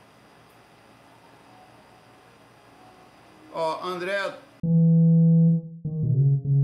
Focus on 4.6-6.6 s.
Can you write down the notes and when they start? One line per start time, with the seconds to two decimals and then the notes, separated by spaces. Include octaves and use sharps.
4.63 E3
5.85 D#3
6.03 B2
6.14 C#3
6.45 C#3